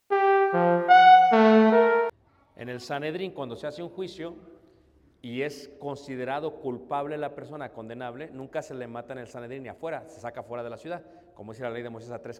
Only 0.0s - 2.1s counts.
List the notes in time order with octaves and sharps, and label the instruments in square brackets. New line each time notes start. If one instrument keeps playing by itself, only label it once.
[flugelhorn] G4
F3
F#5
A3
A#4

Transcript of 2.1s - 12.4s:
en el Sanedrín cuando se hace un juicio y es considerado culpable la persona, condenable, nunca se le mata en el Sanedrín ni afuera, se saca fuera de la ciudad, como dice la ley de Moisés, a tres